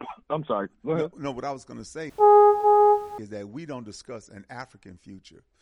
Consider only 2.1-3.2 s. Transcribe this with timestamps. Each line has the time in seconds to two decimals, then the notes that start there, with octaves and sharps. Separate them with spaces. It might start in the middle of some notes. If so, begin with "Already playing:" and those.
2.20 G#4
2.63 G#4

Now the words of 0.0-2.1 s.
I'm sorry. Go ahead. No, no, what I was going to say